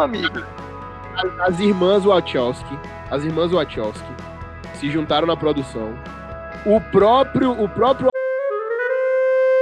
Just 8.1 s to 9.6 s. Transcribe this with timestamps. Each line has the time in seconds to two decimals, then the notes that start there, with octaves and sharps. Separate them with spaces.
8.14 C5
8.39 C#5
8.50 G#4
8.59 A4
8.70 A#4
8.79 B4
8.89 C5